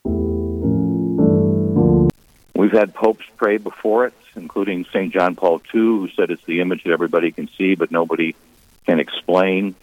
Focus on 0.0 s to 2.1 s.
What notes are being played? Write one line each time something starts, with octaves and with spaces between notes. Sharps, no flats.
E2 E3 A3 E4 G4
A2 F3 C#4 F4 A#4
G2 E3 A3 D4 A4
D2 D3 F3 A#3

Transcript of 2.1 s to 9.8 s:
we've had popes pray before it, including St. John Paul II, who said it's the image that everybody can see, but nobody can explain.